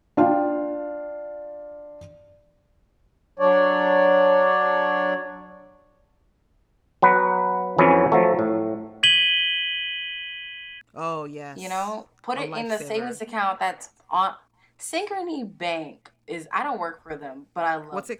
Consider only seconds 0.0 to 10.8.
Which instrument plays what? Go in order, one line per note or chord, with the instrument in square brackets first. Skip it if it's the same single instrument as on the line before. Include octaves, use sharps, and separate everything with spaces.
[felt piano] D4 F4 F5 G5
[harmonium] F#3 D4 C#5 D5
[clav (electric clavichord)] F#3 B3 B4
F2 E3 F#3 B3 C#4
F3 F#3 A3
A2
[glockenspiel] G#6 B6 D#7 F#7 G7